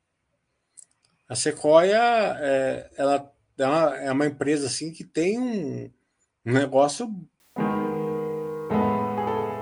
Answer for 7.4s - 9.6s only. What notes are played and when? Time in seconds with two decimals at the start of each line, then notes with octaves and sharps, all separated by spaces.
7.56 D#3 G#3 B3
8.70 A2 G#3 B3 A4
9.18 G#4
9.27 A4